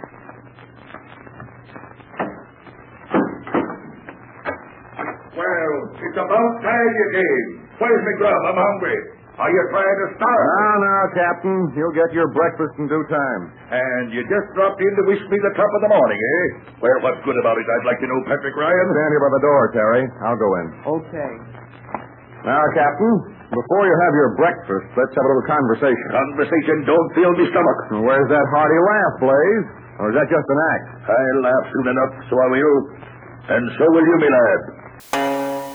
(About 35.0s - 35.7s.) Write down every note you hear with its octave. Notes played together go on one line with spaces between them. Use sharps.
C#3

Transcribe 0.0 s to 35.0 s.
Well, it's about time you came. Where's my grub? I'm hungry. Are you trying to starve? me? Now, now, Captain. You'll get your breakfast in due time. And you just dropped in to wish me the top of the morning, eh? Well, what's good about it, I'd like to know, Patrick Ryan. Stand here by the door, Terry. I'll go in. Okay. Now, Captain, before you have your breakfast, let's have a little conversation. Conversation don't fill me stomach. Where's that hearty laugh, Blaze? Or is that just an act? I'll laugh soon enough, so I will. And so will you, me lad.